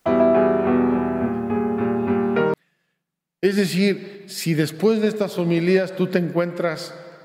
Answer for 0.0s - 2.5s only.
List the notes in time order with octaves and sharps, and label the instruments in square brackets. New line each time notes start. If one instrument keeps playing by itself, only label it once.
[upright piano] E2 B2 G3 E4
E4
E2 B2 G3 G#4
E2 B2 G3
E2 B2 G3
A#2 G3
A#2 G3 G#4
A#2 G3
A#2 G3
D#3 G3 A#4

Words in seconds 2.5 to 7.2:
Es decir, si después de estas homilías tú te encuentras